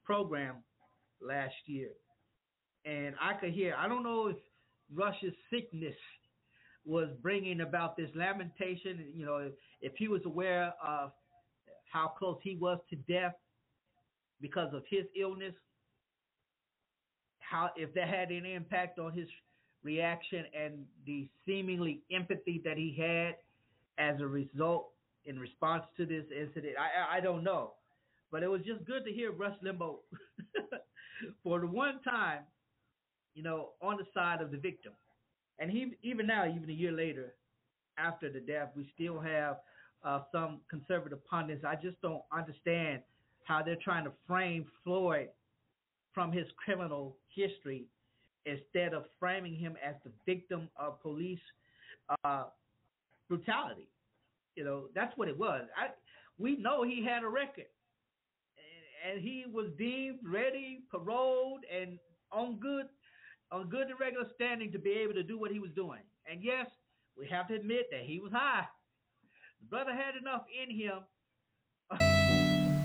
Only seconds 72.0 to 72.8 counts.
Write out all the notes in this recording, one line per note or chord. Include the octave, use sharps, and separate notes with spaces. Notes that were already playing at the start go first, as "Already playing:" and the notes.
Already playing: F#2 D3 G3 C4 E5
D3 F#3 B3 D4
D3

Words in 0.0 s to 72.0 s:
program last year, and I could hear. I don't know if Rush's sickness was bringing about this lamentation. You know, if, if he was aware of how close he was to death because of his illness, how if that had any impact on his reaction and the seemingly empathy that he had as a result in response to this incident. I, I don't know. But it was just good to hear Rush Limbaugh for the one time, you know, on the side of the victim. And he, even now, even a year later, after the death, we still have uh, some conservative pundits. I just don't understand how they're trying to frame Floyd from his criminal history instead of framing him as the victim of police uh, brutality. You know, that's what it was. I, we know he had a record, and, and he was deemed ready, paroled, and on good, on good and regular standing to be able to do what he was doing. And yes, we have to admit that he was high. The brother had enough in him. Uh,